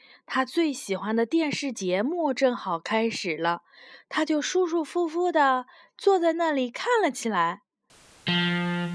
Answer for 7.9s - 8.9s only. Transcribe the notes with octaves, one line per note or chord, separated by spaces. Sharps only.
F3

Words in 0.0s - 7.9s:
他最喜欢的电视节目正好开始了，他就舒舒服服的坐在那里看了起来。